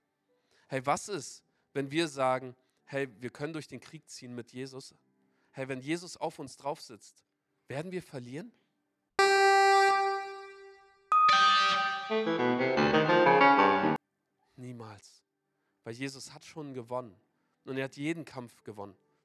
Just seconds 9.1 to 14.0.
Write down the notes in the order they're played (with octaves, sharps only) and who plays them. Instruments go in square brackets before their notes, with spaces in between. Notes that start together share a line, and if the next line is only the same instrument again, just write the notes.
[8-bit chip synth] G4
[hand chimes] D#6
[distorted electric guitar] D5 G5
[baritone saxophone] A3
E3
B2
C3
D2
D#3
F3
C#3
C#4
G2
D#2